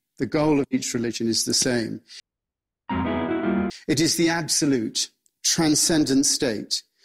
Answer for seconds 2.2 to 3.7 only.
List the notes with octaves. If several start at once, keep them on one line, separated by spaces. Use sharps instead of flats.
F2 F#3 G#3 C4 A#5
B3 D#4 E4 G4 G#4
E4 F#4
G3 A#3 F4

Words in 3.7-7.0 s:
It is the absolute, transcendent state